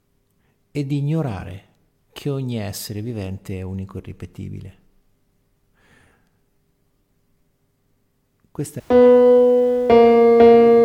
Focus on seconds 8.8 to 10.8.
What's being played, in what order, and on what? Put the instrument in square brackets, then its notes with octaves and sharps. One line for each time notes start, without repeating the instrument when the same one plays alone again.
[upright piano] B3
A#3
A#3